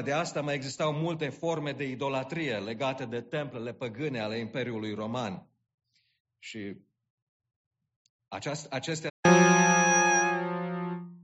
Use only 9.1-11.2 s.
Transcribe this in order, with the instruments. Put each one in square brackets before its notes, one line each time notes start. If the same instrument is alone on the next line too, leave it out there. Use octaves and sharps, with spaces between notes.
[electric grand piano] F3 F#3 [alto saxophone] G#5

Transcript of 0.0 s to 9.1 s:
de asta, mai existau multe forme de idolatrie legate de templele păgâne ale Imperiului Roman. Și acestea